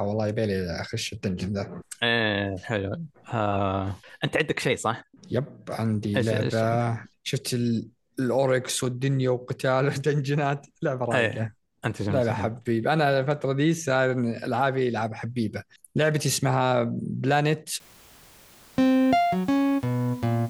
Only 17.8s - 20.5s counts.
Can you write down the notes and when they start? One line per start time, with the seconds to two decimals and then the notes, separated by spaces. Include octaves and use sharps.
18.78 C4
19.13 F5
19.32 F#3
19.48 C#4
19.83 B2
20.23 A#2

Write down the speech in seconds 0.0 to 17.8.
والله يبيلي أخش ال dungeon ذا. إيه حلو. آه. أنت عندك شيء صح؟ yep عندي لعبة. شفت ال Oryx والدنيا وقتال ودنجنات لعبة رايقة. أيه. أنت لعبه حبيب. أنا الفترة دي صار ألعابي لعبه حبيبة. لعبتي اسمها Planet